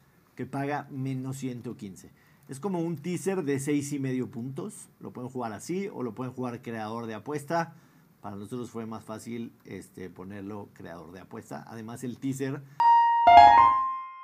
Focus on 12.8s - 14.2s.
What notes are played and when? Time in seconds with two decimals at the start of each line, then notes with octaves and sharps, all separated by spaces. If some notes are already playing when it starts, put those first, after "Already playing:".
Already playing: A#5
13.27 F5
13.37 G#5
13.47 A#5
13.58 C6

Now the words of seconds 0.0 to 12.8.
que paga menos 115. Es como un teaser de 6 y medio puntos. Lo pueden jugar así o lo pueden jugar creador de apuesta. Para nosotros fue más fácil este, ponerlo creador de apuesta. Además el teaser